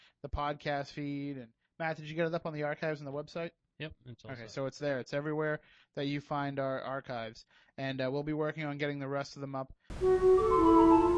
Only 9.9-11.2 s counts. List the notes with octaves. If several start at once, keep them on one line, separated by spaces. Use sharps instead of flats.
F#4
F#4
A4 D6
C6
E4
B5
A4 A#5
F4 A5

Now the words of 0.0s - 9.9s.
the podcast feed. And Matt, did you get it up on the archives on the website? Yep. Okay, so it's there. It's everywhere that you find our archives, and uh, we'll be working on getting the rest of them up